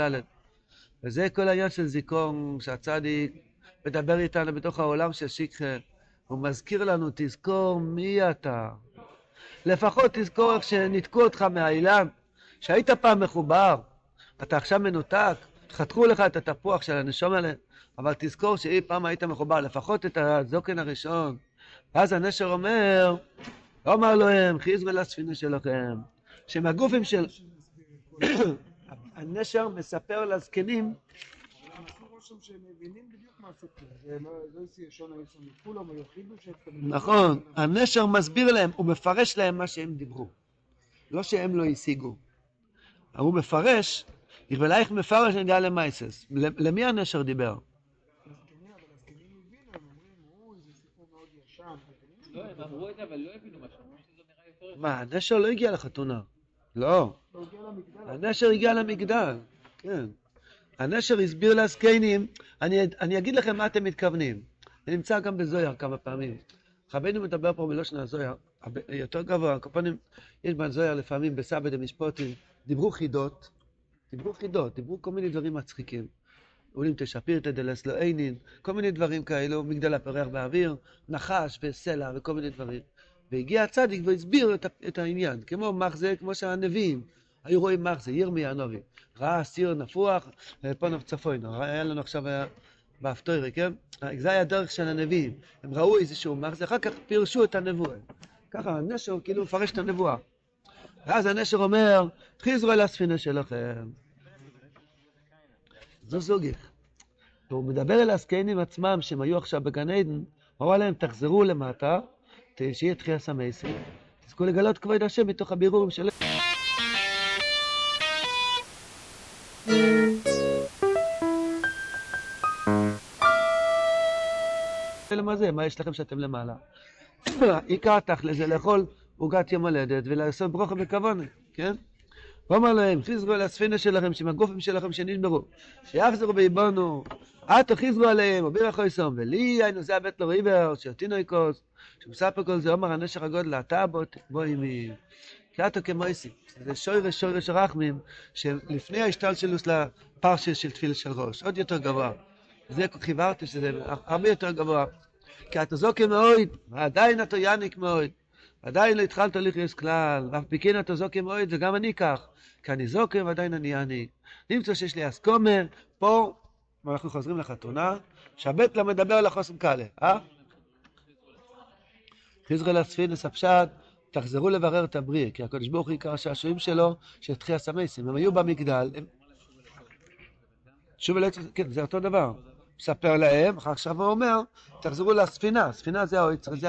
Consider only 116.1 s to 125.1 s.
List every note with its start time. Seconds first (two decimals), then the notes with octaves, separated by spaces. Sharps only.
116.22 D#2
116.39 F4
116.54 C5
116.79 A#3
116.94 G3
117.41 D5
118.01 D#4
118.24 B4
119.68 D#3 A3 A#4 E5
120.26 C#2 C#5
120.82 G4
120.96 E5
121.22 E4
121.64 G6
121.94 G6
122.14 G6
122.44 D#6
122.67 G#2
123.22 E5 D6 F6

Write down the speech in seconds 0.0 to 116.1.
ד'. וזה כל העניין של זיכרון, שהצדיק מדבר איתנו בתוך העולם של שיקחה. הוא מזכיר לנו, תזכור מי אתה. לפחות תזכור איך שניתקו אותך מהאילן, שהיית פעם מחובר, אתה עכשיו מנותק, חתכו לך את התפוח של הנשום האלה, אבל תזכור שאי פעם היית מחובר, לפחות את הזוקן הראשון. ואז הנשר אומר, אומר להם, חיזרו לספינה שלכם, שמהגופים של... הנשר מספר לזקנים שהם מבינים בדיוק מה הסיפור. זה לא ישון. נכון, הנשר מסביר להם, הוא מפרש להם מה שהם דיברו. לא שהם לא השיגו. הוא מפרש, יכבלייך מפרש נדע למייסס. למי הנשר דיבר? הזקנים, אבל הזקנים הבינו, הם אומרים, אוי, זה סיפור מאוד ישן. לא, הם אמרו את זה, אבל לא הבינו מה הנשר לא הגיע לחתונה. לא. הנשר הגיע למגדל, כן. הנשר הסביר לזקנים, אני, אני אגיד לכם מה אתם מתכוונים. זה נמצא גם בזויר כמה פעמים. רבנו מדבר פה בלושן הזויר, יותר גבוה, כל פנים, יש בזויר לפעמים בסבא דמשפוטים, דיברו חידות, דיברו חידות, דיברו כל מיני דברים מצחיקים. אולים תשפירתא דלס עינין, כל מיני דברים כאלו, מגדל הפרח באוויר, נחש וסלע וכל מיני דברים. והגיע הצדיק והסביר את, את העניין, כמו מחזה, כמו שהנביאים היו רואים מחזה, ירמיה הנביא, ראה סיר נפוח, אה, פונוב צפוינו, היה לנו עכשיו היה באפטוירי, כן? זה היה הדרך של הנביאים, הם ראו איזשהו מחזה, אחר כך פירשו את הנבואה. ככה הנשר כאילו מפרש את הנבואה. ואז הנשר אומר, חזרו אל הספינה שלכם. זו זוגיך. והוא מדבר אל הזקנים עצמם, שהם היו עכשיו בגן עדן, הוא אמר להם, תחזרו למטה, שיהיה תחייה סמייסי, תזכו לגלות כבוד השם מתוך הבירורים של